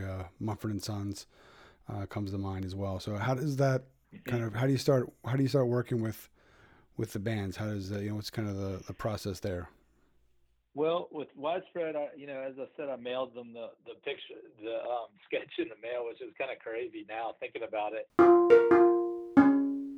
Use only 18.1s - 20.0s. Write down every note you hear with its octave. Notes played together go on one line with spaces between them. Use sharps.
F4
A#4
F4
C#4